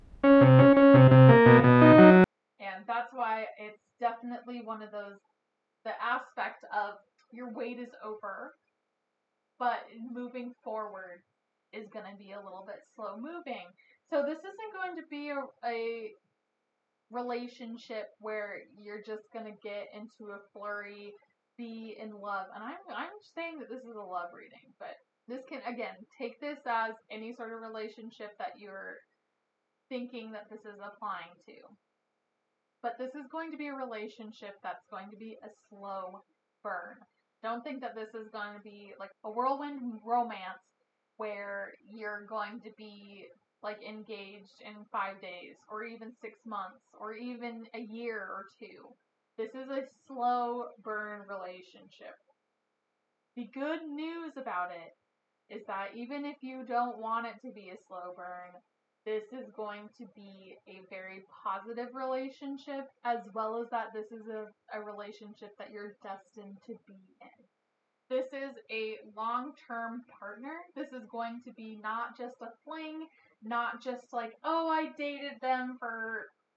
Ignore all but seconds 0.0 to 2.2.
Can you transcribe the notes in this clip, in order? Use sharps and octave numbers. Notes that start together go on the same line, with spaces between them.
C#4
C3
C#4
C#4
C3
C3
A#3
B2
B2
D#4
F#3